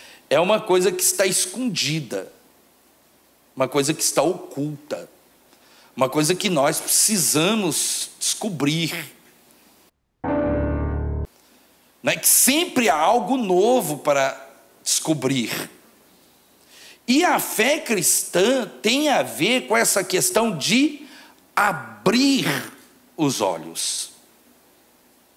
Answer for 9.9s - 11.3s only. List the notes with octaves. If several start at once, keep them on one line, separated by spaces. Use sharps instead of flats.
E2 C#3 D4
D1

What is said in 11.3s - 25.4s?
Né? Que sempre há algo novo para descobrir. E a fé cristã tem a ver com essa questão de abrir os olhos.